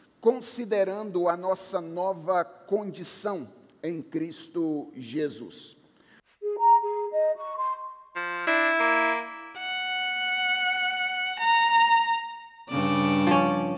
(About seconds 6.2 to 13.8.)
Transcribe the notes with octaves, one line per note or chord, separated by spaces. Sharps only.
G#4
A#5
G#4
D#5
C#6
C6
F3
D4 E4
A#3
F#5
A#5
G2 C#3 D5
F3 C#4